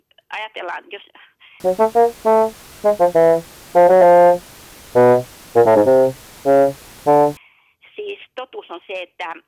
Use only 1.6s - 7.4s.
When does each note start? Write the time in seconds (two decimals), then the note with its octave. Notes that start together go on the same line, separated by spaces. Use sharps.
1.64 F#3
1.79 A3
1.95 A#3
2.25 A3
2.85 G#3
3.00 F3
3.15 E3
3.75 F3
3.89 F#3
4.02 F3
4.95 B2
5.56 A#2
5.66 A2
5.76 G#2
5.86 C3
6.46 C#3
7.07 D3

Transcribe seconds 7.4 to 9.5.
siis totuus on se, että